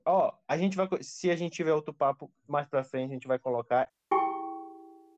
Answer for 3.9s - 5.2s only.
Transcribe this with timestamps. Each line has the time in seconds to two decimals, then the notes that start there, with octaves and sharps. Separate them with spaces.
4.11 E4 G4 G#4 G5 G#5 C#6